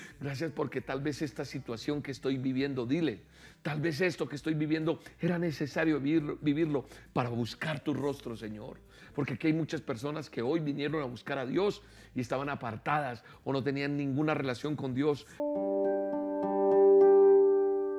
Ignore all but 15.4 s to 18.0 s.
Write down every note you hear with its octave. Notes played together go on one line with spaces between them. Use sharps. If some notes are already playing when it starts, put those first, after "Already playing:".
Already playing: D4
G3
G4
D4
G3
G3
G4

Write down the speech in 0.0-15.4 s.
Gracias porque tal vez esta situación que estoy viviendo, dile, tal vez esto que estoy viviendo era necesario vivirlo, para buscar tu rostro, Señor. Porque aquí hay muchas personas que hoy vinieron a buscar a Dios y estaban apartadas o no tenían ninguna relación con Dios.